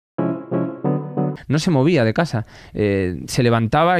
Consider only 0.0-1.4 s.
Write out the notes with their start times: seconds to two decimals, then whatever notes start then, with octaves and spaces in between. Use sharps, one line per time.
0.18 C3 F3 G#3 C#4 E4
0.51 C3 F3 G#3 C#4 E4
0.84 D3 F#3 B3
1.17 D3 F#3 B3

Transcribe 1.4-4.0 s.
No se movía de casa. Eh, se levantaba